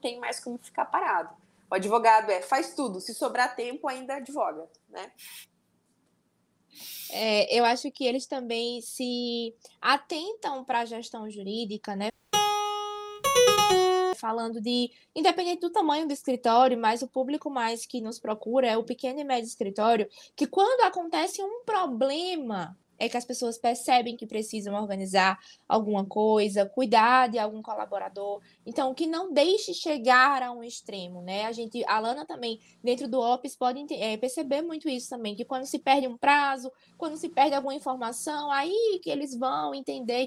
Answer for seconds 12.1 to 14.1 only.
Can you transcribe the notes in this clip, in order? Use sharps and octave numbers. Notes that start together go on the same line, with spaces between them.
G#4
C#5
B4
G#4
G#4
F#4